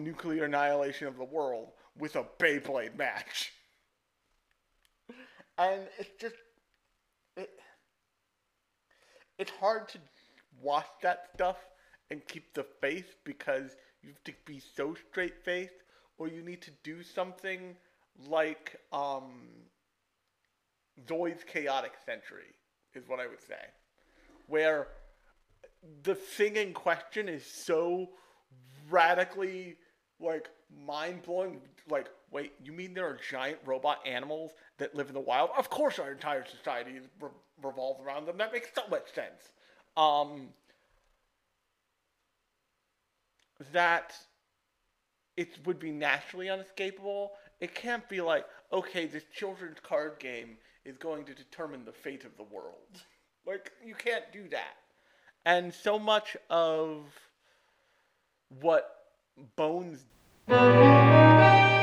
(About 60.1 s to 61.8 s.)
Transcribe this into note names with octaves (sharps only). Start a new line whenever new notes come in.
A#2 G3 B3
C#4
D#4
G4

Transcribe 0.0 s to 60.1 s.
nuclear annihilation of the world with a Beyblade match, and it's just it. It's hard to watch that stuff and keep the faith because you have to be so straight faced, or you need to do something like um, Zoids Chaotic Century, is what I would say, where the thing in question is so radically like mind blowing. Like, wait, you mean there are giant robot animals that live in the wild? Of course, our entire society re- revolves around them. That makes so much sense. Um, that it would be naturally unescapable. It can't be like, okay, this children's card game is going to determine the fate of the world. Like, you can't do that. And so much of what Bones